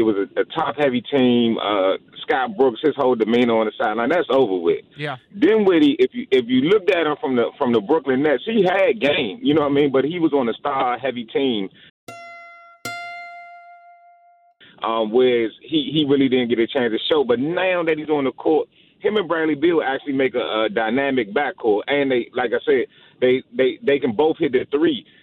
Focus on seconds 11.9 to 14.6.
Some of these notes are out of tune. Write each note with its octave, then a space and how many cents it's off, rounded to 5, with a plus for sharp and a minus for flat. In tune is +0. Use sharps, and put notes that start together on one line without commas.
F5 -30
F5 -5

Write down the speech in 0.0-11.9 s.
It was a, a top heavy team. Uh, Scott Brooks, his whole demeanor on the sideline, that's over with. Yeah. Dinwiddie, if you if you looked at him from the from the Brooklyn Nets, he had game. You know what I mean? But he was on a star heavy team,